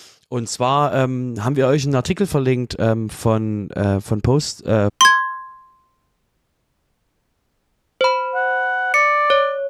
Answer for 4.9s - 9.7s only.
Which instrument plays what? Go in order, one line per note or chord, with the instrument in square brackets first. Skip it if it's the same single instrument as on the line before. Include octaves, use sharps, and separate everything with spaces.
[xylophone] C6 G#6
[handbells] C5 B5
[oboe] F#5
[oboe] D5 [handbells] C#7
[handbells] C#5